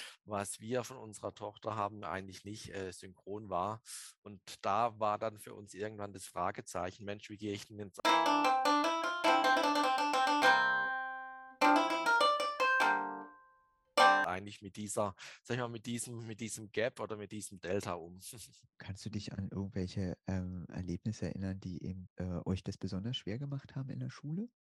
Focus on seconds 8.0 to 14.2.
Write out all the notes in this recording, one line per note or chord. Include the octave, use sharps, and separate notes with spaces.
E3 A#3 E4
D4
C4
D4
E4
F4
D3 F3 C4 E4
C4
E4
D4
D4
C4
D4
C4
D4
C3 G3 A#3 C4
F3 C4 D4
E4
E4
A#4
D5
D5
C5
D3 G3 A#3
D3 G3 C4 D5